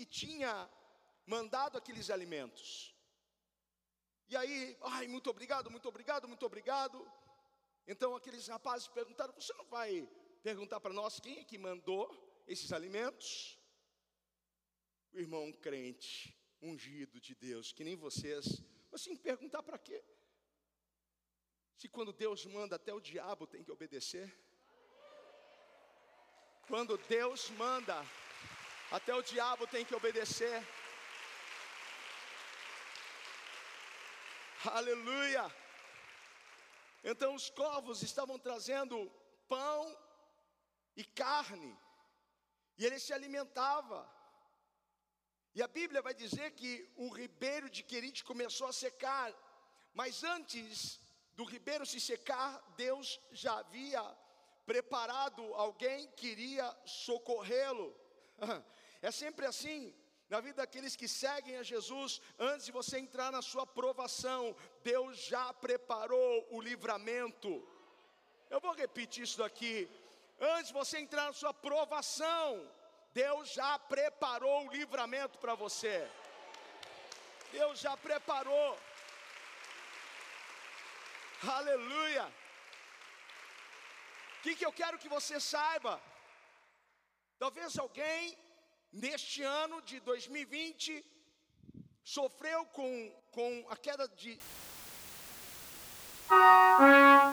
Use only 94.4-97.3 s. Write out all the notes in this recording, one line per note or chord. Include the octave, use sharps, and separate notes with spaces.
F#4 A#5 D#6
C#4